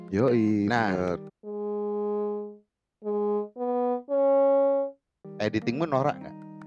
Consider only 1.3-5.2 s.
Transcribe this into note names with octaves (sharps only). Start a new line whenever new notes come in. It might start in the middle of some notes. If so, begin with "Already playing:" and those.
G#3
G#3
B3
C#4